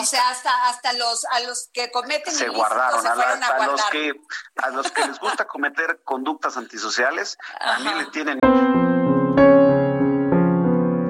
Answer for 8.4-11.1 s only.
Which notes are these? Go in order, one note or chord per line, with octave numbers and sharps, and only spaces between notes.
B3 C4 C5
F3
C#3
C#3 C#4 C#5
C#3
C#3
F3
B3